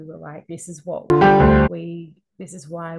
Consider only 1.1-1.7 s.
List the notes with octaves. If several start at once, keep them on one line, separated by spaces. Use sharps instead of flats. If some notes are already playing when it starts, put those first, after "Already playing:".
Already playing: D3 F4
G3 G4
D2 C5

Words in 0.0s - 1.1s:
were like, this is what